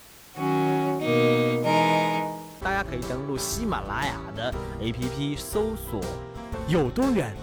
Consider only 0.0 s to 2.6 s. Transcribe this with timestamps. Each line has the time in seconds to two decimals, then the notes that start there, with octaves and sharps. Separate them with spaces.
0.36 D#3 F#3 C#4 F#4
0.99 B2 A#3 D#4
1.64 E3 G#3 D#4 A#4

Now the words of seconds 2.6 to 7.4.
大家可以登录喜马拉雅的 APP 搜索。有多远？